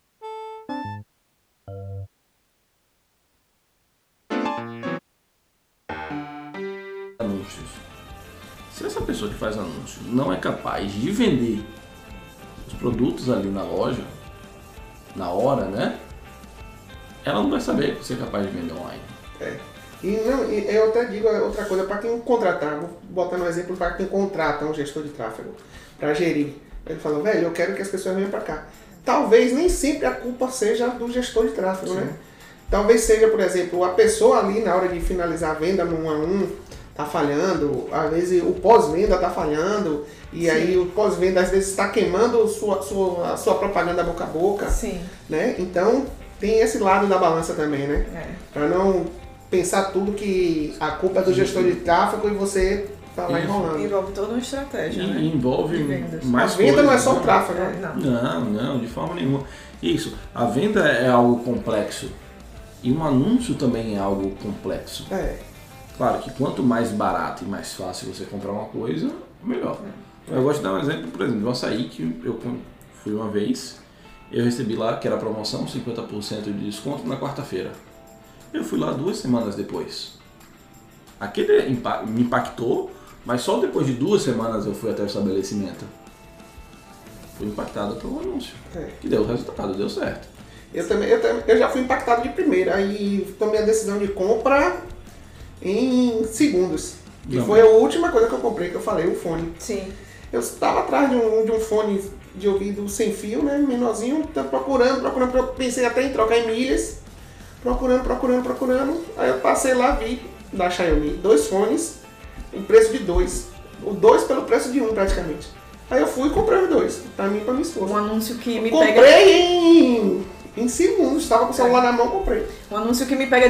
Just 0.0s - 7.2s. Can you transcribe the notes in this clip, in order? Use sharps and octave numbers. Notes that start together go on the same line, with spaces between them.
A4
C4 D4 A5
G#2
G2
A3 B3 C4 D4 F4 A4
D5 G#5 A5 C6
A#2
E3 F#3 B3 C4 C#5
D#2
D3
G3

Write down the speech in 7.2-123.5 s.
anúncios. Se essa pessoa que faz anúncios não é capaz de vender os produtos ali na loja, na hora, né? Ela não vai saber se é capaz de vender online. É. E, não, e eu até digo outra coisa, para quem contratar, vou botar um exemplo para quem contrata um gestor de tráfego para gerir. Ele falou, velho, eu quero que as pessoas venham para cá. Talvez nem sempre a culpa seja do gestor de tráfego, né? Talvez seja, por exemplo, a pessoa ali na hora de finalizar a venda no 1 a 1 tá falhando, às vezes o pós-venda tá falhando, e aí o pós-venda às vezes está queimando sua, sua, a sua propaganda boca a boca, Sim. né? Então tem esse lado da balança também, né? É. Para não pensar tudo que a culpa é do gestor de tráfego e você tá lá enrolando. Envolve toda uma estratégia, E né? envolve mais a venda não é coisas, só o né? tráfego, É, né? não. Não, não, de forma nenhuma. Isso, a venda é algo complexo e um anúncio também é algo complexo. É. Claro que quanto mais barato e mais fácil você comprar uma coisa, melhor. Eu gosto de dar um exemplo, por exemplo, do açaí que eu fui uma vez, eu recebi lá que era promoção, 50% de desconto na quarta-feira. Eu fui lá duas semanas depois. Aquele me impactou, mas só depois de duas semanas eu fui até o estabelecimento. Fui impactado pelo anúncio. É. Que deu resultado, deu certo. Eu também, eu, também- eu já fui impactado de primeira, aí tomei a decisão de compra em segundos. E Não. foi a última coisa que eu comprei, que eu falei, o fone. Sim. Eu estava atrás de um, de um fone de ouvido sem fio, né? Menorzinho, tá procurando, procurando, pro- pensei até em trocar em milhas. Procurando, procurando, procurando. Aí eu passei lá, vi da Xiaomi dois fones, em preço de dois. O dois pelo preço de um praticamente. Aí eu fui e comprei os dois, pra mim e pra minha esposa. Um anúncio que me comprei pega. em, em segundos, estava com o celular na mão, comprei. Um anúncio que me pega